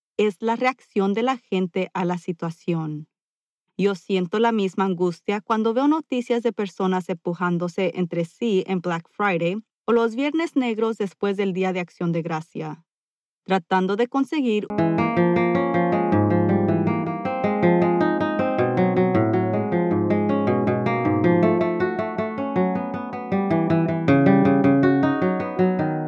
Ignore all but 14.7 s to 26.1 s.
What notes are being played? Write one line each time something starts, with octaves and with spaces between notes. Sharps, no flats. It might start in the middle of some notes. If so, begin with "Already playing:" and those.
Already playing: G#3 C#4
E3
A#3
F3
A#3
C#4
F3
G#3
G#2
F3
G3
E3
A#3
A#3
C4
G#3
F3
G#3
D#4
D#4
C4
B2
F#3
F#3
A2
F#3
G#3
F3
G#2
G#3
C#4
B2
B2
A#3
G#2
F3
A3
A3
F#4
A3
A3
C#4
F#3
B3
B3
B3
G3
E3
E3
E3
C#3
G3
C#3
C#3
F#4
D#4
F#3
B3
F#3
D#3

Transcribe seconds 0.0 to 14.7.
es la reacción de la gente a la situación. Yo siento la misma angustia cuando veo noticias de personas empujándose entre sí en Black Friday o los viernes negros después del Día de Acción de Gracia, tratando de conseguir